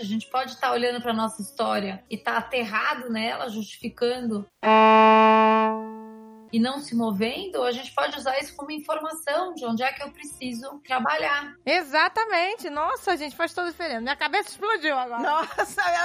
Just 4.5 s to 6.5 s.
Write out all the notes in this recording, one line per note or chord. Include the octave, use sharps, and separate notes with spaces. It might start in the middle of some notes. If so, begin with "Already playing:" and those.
A3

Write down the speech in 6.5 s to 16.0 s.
e não se movendo, ou a gente pode usar isso como informação de onde é que eu preciso trabalhar. Exatamente. Nossa, gente, faz toda a diferença. Minha cabeça explodiu agora. Nossa,